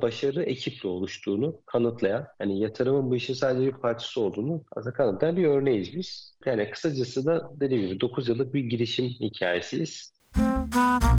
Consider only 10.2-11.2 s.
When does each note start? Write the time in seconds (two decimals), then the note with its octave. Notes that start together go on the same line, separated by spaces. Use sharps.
10.36 G3 A3 C4
10.55 D2
10.73 B3
11.01 B1 A#2 A#3